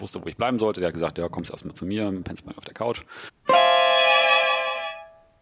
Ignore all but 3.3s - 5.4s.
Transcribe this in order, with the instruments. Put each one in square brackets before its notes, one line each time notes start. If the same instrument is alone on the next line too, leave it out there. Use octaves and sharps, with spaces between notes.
[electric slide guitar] C5 F5 [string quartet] D5 E5 G#5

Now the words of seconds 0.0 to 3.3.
wusste, wo ich bleiben sollte. Der hat gesagt, ja, kommst erstmal zu mir, pennst mal auf der Couch.